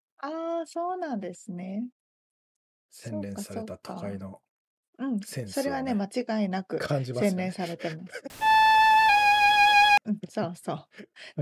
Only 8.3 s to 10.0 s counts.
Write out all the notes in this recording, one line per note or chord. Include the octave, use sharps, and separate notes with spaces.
A5
G#5